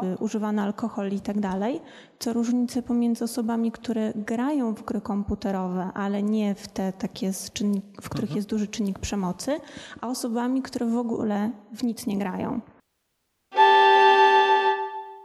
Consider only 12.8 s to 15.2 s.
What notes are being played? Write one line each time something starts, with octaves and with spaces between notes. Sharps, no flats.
G4 A5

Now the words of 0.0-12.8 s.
jakby używany alkohol i tak dalej, co różnice pomiędzy osobami, które grają w gry komputerowe, ale nie w te takie, czynnik, w których jest duży czynnik przemocy, a osobami, które w ogóle w nic nie grają.